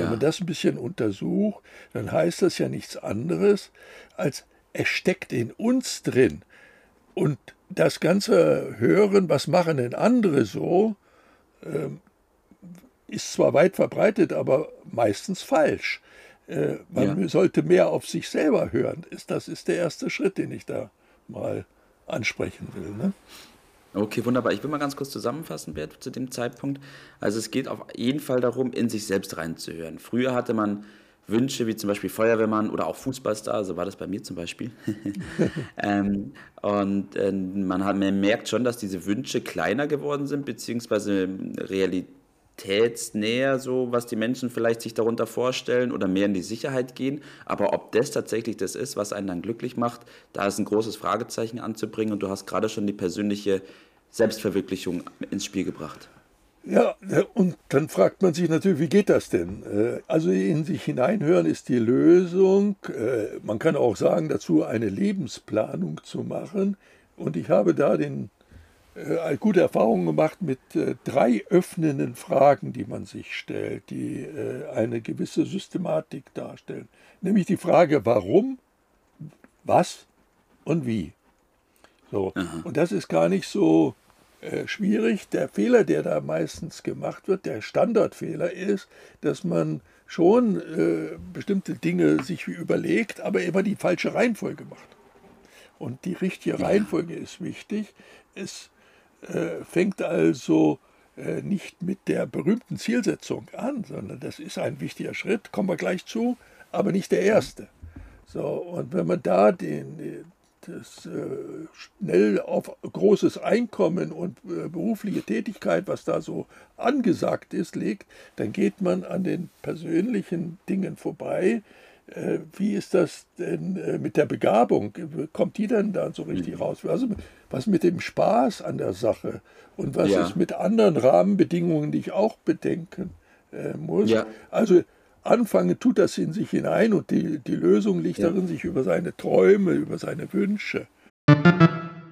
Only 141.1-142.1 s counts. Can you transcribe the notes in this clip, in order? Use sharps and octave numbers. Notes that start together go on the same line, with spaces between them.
D3
F3
E3